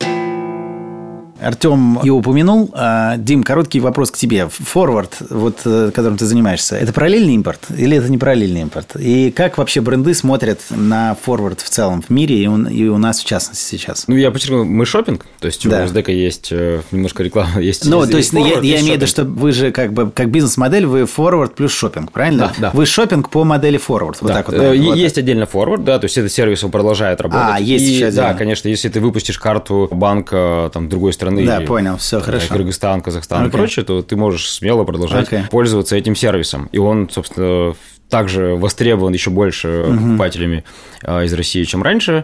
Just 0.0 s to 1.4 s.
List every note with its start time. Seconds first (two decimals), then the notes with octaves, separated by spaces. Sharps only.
0.01 A2 E3 F3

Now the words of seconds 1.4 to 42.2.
Артем его упомянул. А, Дим, короткий вопрос к тебе. Форвард, вот, э, которым ты занимаешься, это параллельный импорт или это не параллельный импорт? И как вообще бренды смотрят на форвард в целом в мире и у, и у нас в частности сейчас? Ну, я подчеркну, мы шопинг, то есть да. у СДК есть э, немножко реклама, есть Ну, то есть forward, я, я имею в виду, что вы же как бы как бизнес-модель, вы форвард плюс шопинг, правильно? Да, да. Вы шопинг по модели форвард, вот да. так вот. Наверное, есть вот. отдельно форвард, да, то есть этот сервис продолжает работать. А, есть и, еще отдельно. Да, конечно, если ты выпустишь выпустишь карту банка там другой страны, да, понял, все хорошо, Кыргызстан, Казахстан okay. и прочее, то ты можешь смело продолжать okay. пользоваться этим сервисом. И он, собственно, также востребован еще больше угу. покупателями из России, чем раньше.